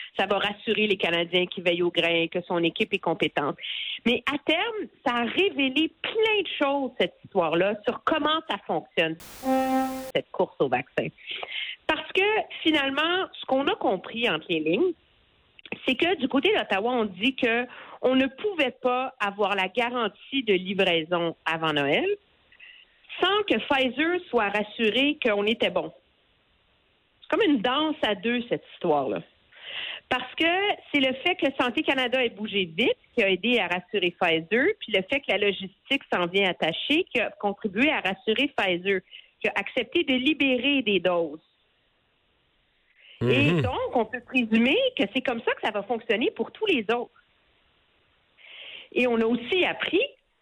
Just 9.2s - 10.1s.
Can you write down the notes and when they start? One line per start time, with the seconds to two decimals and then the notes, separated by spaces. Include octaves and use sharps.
9.45 C4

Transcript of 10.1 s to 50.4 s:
cette course au vaccin. Parce que finalement, ce qu'on a compris entre les lignes, c'est que du côté d'Ottawa, on dit que on ne pouvait pas avoir la garantie de livraison avant Noël sans que Pfizer soit rassuré qu'on était bon. Comme une danse à deux, cette histoire-là. Parce que c'est le fait que Santé Canada ait bougé vite qui a aidé à rassurer Pfizer, puis le fait que la logistique s'en vient attacher qui a contribué à rassurer Pfizer, qui a accepté de libérer des doses. Et Mhm. donc, on peut présumer que c'est comme ça que ça va fonctionner pour tous les autres. Et on a aussi appris